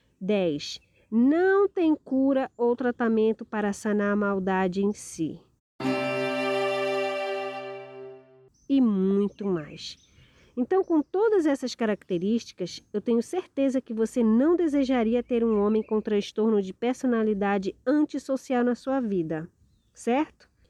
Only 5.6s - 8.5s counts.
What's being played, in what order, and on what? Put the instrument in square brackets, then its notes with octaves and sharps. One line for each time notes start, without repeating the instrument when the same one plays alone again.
[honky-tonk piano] C3 [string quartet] G4 D5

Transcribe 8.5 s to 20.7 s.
E muito mais. Então, com todas essas características, eu tenho certeza que você não desejaria ter um homem com transtorno de personalidade antissocial na sua vida, certo?